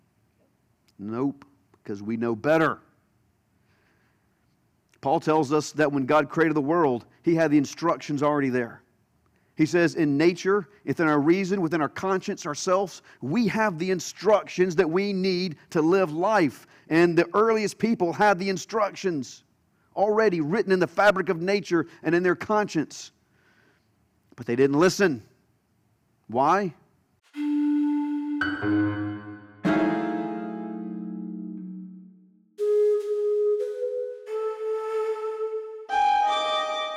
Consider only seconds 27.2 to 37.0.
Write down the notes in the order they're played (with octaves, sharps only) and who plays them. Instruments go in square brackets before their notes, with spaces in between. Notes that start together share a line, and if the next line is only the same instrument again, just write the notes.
[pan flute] D4
[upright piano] F#6
G#2
[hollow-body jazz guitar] F#3 A3 D#4 E4 G#4 F5
[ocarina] G#4
G#4
B4
[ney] A4
[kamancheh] G5 G#5
D#5 D6